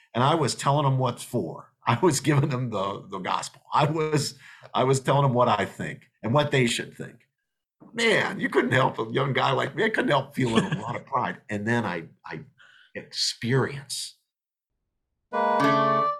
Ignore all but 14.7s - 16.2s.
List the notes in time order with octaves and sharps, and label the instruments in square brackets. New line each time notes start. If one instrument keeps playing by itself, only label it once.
[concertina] G#3 A#3 B4
[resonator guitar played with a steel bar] C#3 A3 [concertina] D5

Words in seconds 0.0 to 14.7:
And I was telling them what's for. I was giving them the, the gospel. I was I was telling them what I think and what they should think. Man, you couldn't help a young guy like me. I couldn't help feeling a lot of pride. And then I I experience